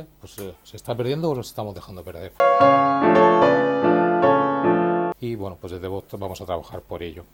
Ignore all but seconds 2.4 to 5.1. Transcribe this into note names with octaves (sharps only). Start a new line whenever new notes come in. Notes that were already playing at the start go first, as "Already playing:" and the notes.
Already playing: B4 C#5 F5
C#3 C#5 F5
F3 A3 D4 F4
A4 C#5
C#3 B4 D5
F3 A3 D4 F4
C#3 A4 C#5
F3 A3 D4 F4